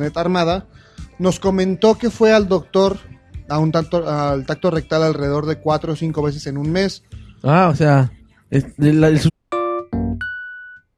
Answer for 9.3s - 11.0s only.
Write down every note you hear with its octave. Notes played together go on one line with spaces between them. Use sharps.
F4 D5 D6
A1 F#2 A#3
F#6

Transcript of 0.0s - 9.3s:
Neta Armada nos comentó que fue al doctor a un tacto, al tacto rectal alrededor de cuatro o cinco veces en un mes. Ah, o sea, es- el, el- su